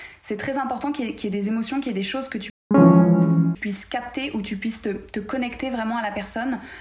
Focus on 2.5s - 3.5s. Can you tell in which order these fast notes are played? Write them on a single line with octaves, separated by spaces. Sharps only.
G#3 C#4 F3 E3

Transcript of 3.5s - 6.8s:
puisses capter ou tu puisses te, te, connecter vraiment à la personne